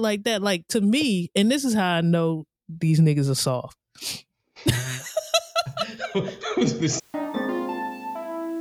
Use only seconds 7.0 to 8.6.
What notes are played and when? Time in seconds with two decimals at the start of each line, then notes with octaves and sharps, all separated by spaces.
7.14 D4 D#4
7.34 G#3 A#3 C4 A6
7.49 F4
7.69 A5
8.15 E4